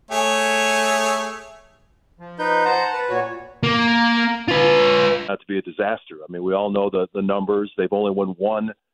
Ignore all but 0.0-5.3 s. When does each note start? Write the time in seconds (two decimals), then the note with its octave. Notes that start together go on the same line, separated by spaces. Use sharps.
0.11 A3 G#4 C#5
2.19 F3
2.39 D#4 B4 G6
2.65 C5 F#5 A5 A#5
2.93 B4
3.09 A#2 F#4 C#5
3.63 A#3
4.48 F4 B4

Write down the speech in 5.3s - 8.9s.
out to be a disaster. I mean, we all know the the numbers. They've only won one